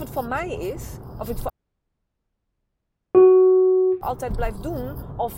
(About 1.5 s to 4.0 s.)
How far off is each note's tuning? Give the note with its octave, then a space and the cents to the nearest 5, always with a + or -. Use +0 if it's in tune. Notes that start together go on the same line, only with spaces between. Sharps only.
F#4 +10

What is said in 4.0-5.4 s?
altijd blijf doen, of